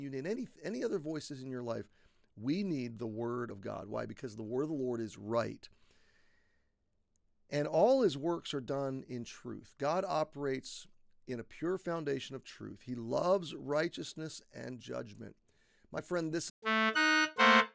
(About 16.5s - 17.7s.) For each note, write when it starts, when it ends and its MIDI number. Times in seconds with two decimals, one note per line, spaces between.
16.65 16.88 57
16.95 17.24 63
16.95 17.24 90
17.38 17.60 57
17.38 17.60 58
17.38 17.60 72
17.38 17.60 78